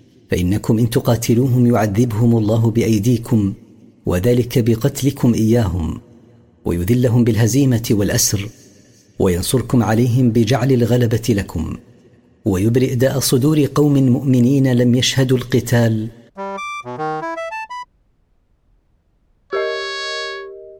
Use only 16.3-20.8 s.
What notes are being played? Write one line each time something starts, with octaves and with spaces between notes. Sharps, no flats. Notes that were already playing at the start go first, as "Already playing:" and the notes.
G3
D6
B2
D#3
E4
E5
A5
B5
G4 A#4 C#5 D#5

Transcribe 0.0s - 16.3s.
فإنكم إن تقاتلوهم يعذبهم الله بأيديكم وذلك بقتلكم إياهم ويذلهم بالهزيمة والأسر وينصركم عليهم بجعل الغلبة لكم ويبرئ داء صدور قوم مؤمنين لم يشهدوا القتال